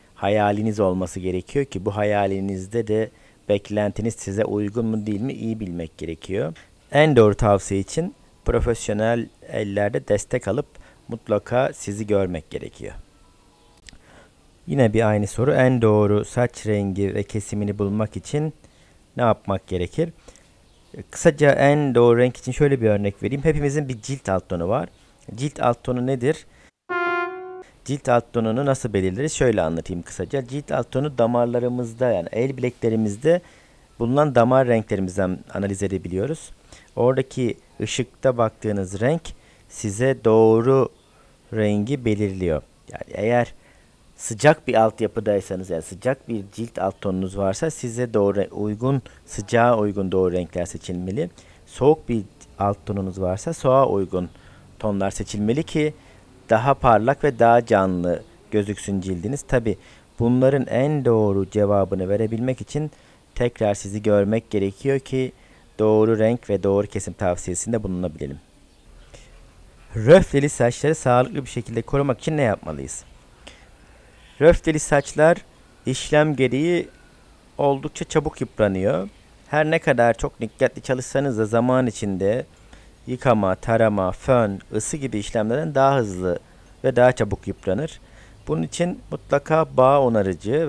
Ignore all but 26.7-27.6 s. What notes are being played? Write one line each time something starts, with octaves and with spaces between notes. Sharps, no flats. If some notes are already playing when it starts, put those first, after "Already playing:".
F4 F#4
F#4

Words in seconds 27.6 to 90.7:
Cilt alt tonunu nasıl belirleriz? Şöyle anlatayım kısaca. Cilt alt tonu damarlarımızda yani el bileklerimizde bulunan damar renklerimizden analiz edebiliyoruz. Oradaki ışıkta baktığınız renk size doğru rengi belirliyor. Yani eğer sıcak bir altyapıdaysanız yani sıcak bir cilt alt tonunuz varsa size doğru uygun sıcağa uygun doğru renkler seçilmeli. Soğuk bir alt tonunuz varsa soğuğa uygun tonlar seçilmeli ki daha parlak ve daha canlı gözüksün cildiniz. Tabi bunların en doğru cevabını verebilmek için tekrar sizi görmek gerekiyor ki doğru renk ve doğru kesim tavsiyesinde bulunabilelim. Röfleli saçları sağlıklı bir şekilde korumak için ne yapmalıyız? Röfleli saçlar işlem gereği oldukça çabuk yıpranıyor. Her ne kadar çok dikkatli çalışsanız da zaman içinde yıkama, tarama, fön, ısı gibi işlemlerden daha hızlı ve daha çabuk yıpranır. Bunun için mutlaka bağ onarıcı